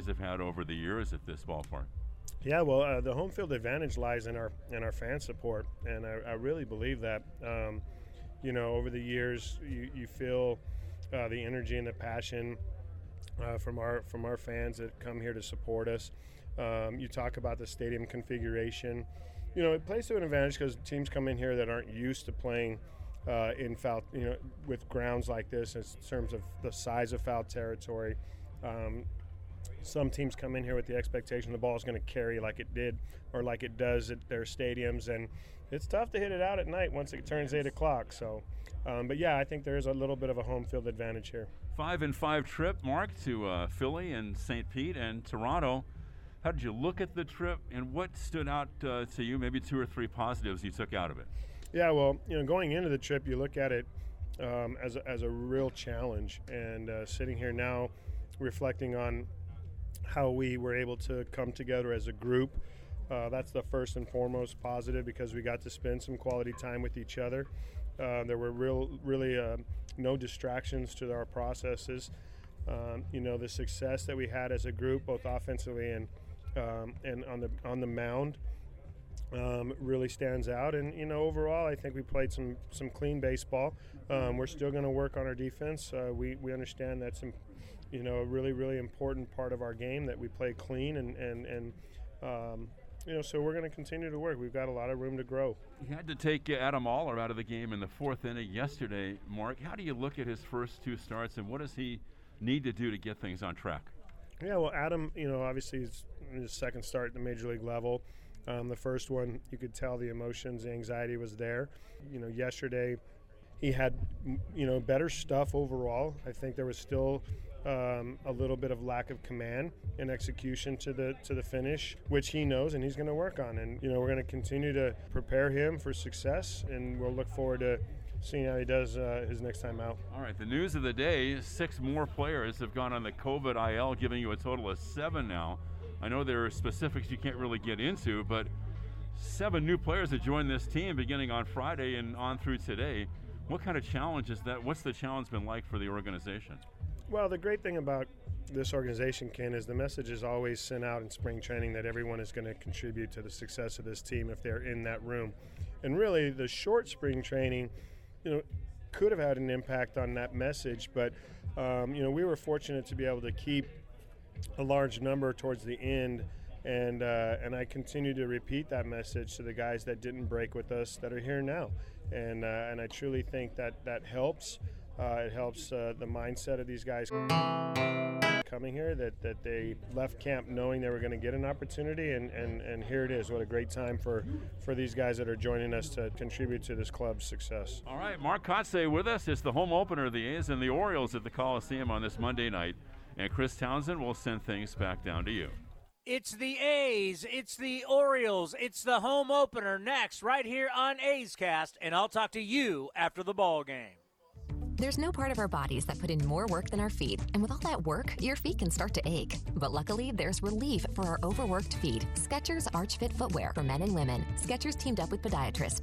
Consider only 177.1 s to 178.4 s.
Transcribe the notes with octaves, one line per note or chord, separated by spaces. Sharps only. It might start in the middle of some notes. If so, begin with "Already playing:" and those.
Already playing: C3 A3 C4
E3
C3
G#3 E4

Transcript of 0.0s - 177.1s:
A's have had over the years at this ballpark? Yeah, well, uh, the home field advantage lies in our in our fan support, and I, I really believe that. Um, you know, over the years, you, you feel uh, the energy and the passion uh, from our from our fans that come here to support us. Um, you talk about the stadium configuration. You know, it plays to an advantage because teams come in here that aren't used to playing uh, in foul, you know, with grounds like this in terms of the size of foul territory. Um, some teams come in here with the expectation the ball is going to carry like it did or like it does at their stadiums, and it's tough to hit it out at night once it turns eight o'clock. So, um, but yeah, I think there is a little bit of a home field advantage here. Five and five trip, Mark, to uh, Philly and St. Pete and Toronto. How did you look at the trip, and what stood out uh, to you? Maybe two or three positives you took out of it. Yeah, well, you know, going into the trip, you look at it um, as a, as a real challenge, and uh, sitting here now, reflecting on how we were able to come together as a group. Uh, that's the first and foremost positive because we got to spend some quality time with each other. Uh, there were real, really uh, no distractions to our processes. Um, you know, the success that we had as a group, both offensively and um, and on the on the mound, um, really stands out. And you know, overall, I think we played some some clean baseball. Um, we're still going to work on our defense. Uh, we we understand that's some, you know a really really important part of our game that we play clean and and and. Um, you know, so we're going to continue to work. We've got a lot of room to grow. You had to take Adam Oller out of the game in the fourth inning yesterday, Mark. How do you look at his first two starts, and what does he need to do to get things on track? Yeah, well, Adam, you know, obviously he's in his second start at the major league level. Um, the first one, you could tell the emotions, the anxiety was there. You know, yesterday he had, you know, better stuff overall. I think there was still um, a little bit of lack of command and execution to the to the finish, which he knows and he's going to work on. And you know, we're going to continue to prepare him for success, and we'll look forward to seeing how he does uh, his next time out. All right, the news of the day: six more players have gone on the COVID IL, giving you a total of seven now. I know there are specifics you can't really get into, but seven new players have joined this team beginning on Friday and on through today. What kind of challenge is that? What's the challenge been like for the organization? Well, the great thing about this organization, Ken, is the message is always sent out in spring training that everyone is going to contribute to the success of this team if they're in that room. And really, the short spring training, you know, could have had an impact on that message, but um, you know, we were fortunate to be able to keep a large number towards the end. And uh, and I continue to repeat that message to the guys that didn't break with us that are here now, and uh, and I truly think that that helps. Uh, it helps uh, the mindset of these guys